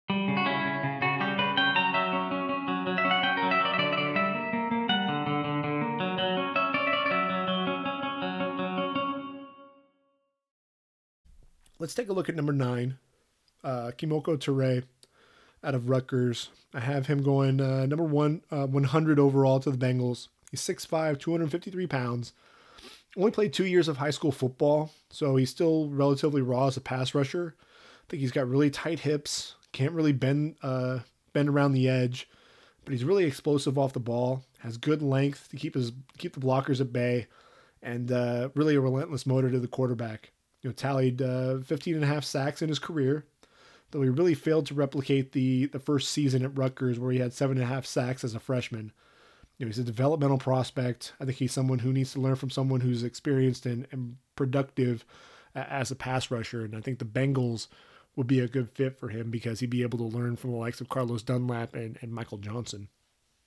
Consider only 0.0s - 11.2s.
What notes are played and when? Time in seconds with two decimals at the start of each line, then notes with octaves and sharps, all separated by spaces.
0.10 G3
0.28 C#3
0.37 F#4
0.46 C#4 E4
0.65 C#3
0.83 C#3
1.02 C#3 F#4
1.20 G3 G4
1.39 C#3 B4
1.57 C#4 G5
1.75 F#3 A#5
1.94 F#3 E5
2.13 C#4
2.31 C#4
2.49 C#4
2.68 F#3
2.87 F#3
2.98 E5
3.05 C#4
3.11 F#5
3.23 C#4 G5
3.37 A#4
3.43 F#3
3.51 E5
3.61 F#3 D5
3.74 E5
3.78 D3 D5
3.93 E5
3.97 D3 D5
4.15 G3 E5
4.34 A#3
4.53 A#3
4.71 A#3
4.89 G3 F#5
5.09 D3
5.26 D3
5.44 D3
5.64 D3
5.81 A#3
6.00 F#3
6.18 F#3
6.37 C#4
6.56 C#4 E5
6.74 C#4 D5
6.87 E5
6.93 C#4 D5
7.06 D5
7.11 F#3 E5
7.30 F#3
7.48 F#3
7.67 C#4
7.86 C#4
8.03 C#4
8.22 F#3
8.40 C#4
8.59 F#3
8.78 C#4
8.96 C#4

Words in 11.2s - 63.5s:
let's take a look at number nine, uh, Kemoko Turay out of Rutgers. I have him going uh, number one, uh, 100 overall to the Bengals. He's 6'5, 253 pounds. Only played two years of high school football, so he's still relatively raw as a pass rusher. I think he's got really tight hips, can't really bend uh, bend around the edge, but he's really explosive off the ball. Has good length to keep his keep the blockers at bay and uh, really a relentless motor to the quarterback. You know, tallied uh, 15 and a half sacks in his career, though he really failed to replicate the the first season at Rutgers where he had seven and a half sacks as a freshman. You know, he's a developmental prospect. I think he's someone who needs to learn from someone who's experienced and, and productive as a pass rusher. And I think the Bengals would be a good fit for him because he'd be able to learn from the likes of Carlos Dunlap and, and Michael Johnson.